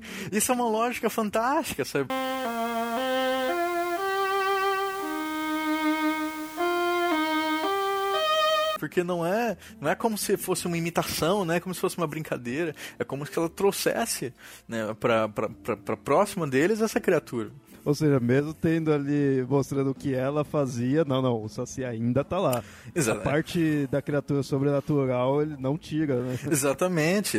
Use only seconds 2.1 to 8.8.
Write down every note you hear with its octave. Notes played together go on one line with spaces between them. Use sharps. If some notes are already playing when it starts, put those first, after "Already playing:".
Already playing: C4
A#3
C4
F4
G4
D#4
F4
D#4
G4
D#5